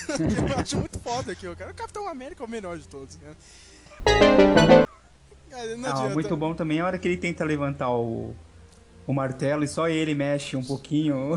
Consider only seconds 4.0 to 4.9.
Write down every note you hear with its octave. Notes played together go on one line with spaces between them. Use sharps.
A1 G#4 A#5 B6
G#3 C4 D4 C5
G3 D4
G2 D#3 E3 A3 B4 F#6
E3 A3 B3 D4 C5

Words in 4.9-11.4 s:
Cara, não Ah, adianta. muito bom também a hora que ele tenta levantar o, o martelo e só ele mexe um pouquinho.